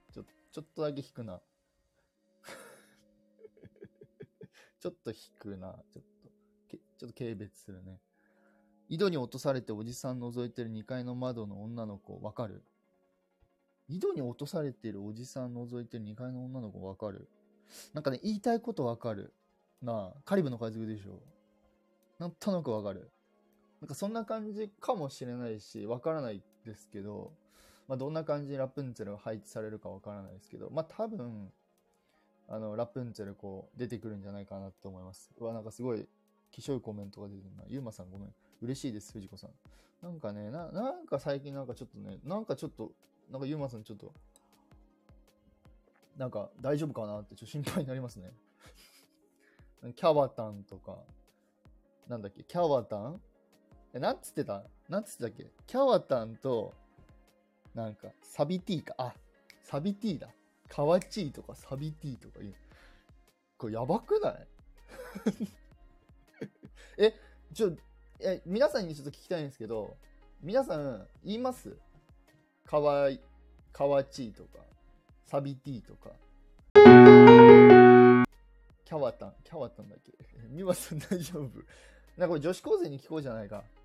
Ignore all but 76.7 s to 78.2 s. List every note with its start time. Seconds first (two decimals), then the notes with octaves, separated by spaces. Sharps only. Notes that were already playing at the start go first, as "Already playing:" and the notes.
76.75 G#4
76.85 B2 F#4
77.06 G#4
77.27 A#4
77.38 A#4
77.48 G#4
77.70 F#4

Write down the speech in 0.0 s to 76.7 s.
ちょ、っとだけ引くな。ちょっと引くな。ちょっと、けちょっと軽蔑するね。井戸に落とされておじさん覗いてる2階の窓の女の子、わかる？井戸に落とされてるおじさん覗いてる2階の女の子わかる？なんかね、言いたいことわかる。なあ、カリブの海賊でしょ。なんとなくわかる。なんかそんな感じかもしれないし、わからないですけど、まあ、どんな感じにラプンツェルが配置されるかわからないですけど、まあ、多分、あの、ラプンツェルこう、出てくるんじゃないかなと思います。うわ、なんかすごい、きしょいコメントが出てるな。ゆうまさんごめん。嬉しいです、藤子さん。なんかね、な、なんか最近なんかちょっとね、なんかちょっと、なんかゆうまさんちょっと、なんか大丈夫かなってちょっと心配になりますね。キャワタンとか、なんだっけ、キャワタン？え、なんつってた？なんつってたっけ？キャワタンと、なんか、サビティか。あ、サビティだ。カワチーとかサビティとか言う。これやばくない？え、ちょ、え、皆さんにちょっと聞きたいんですけど、皆さん言います？かわい、かわちーとか、サビティとか、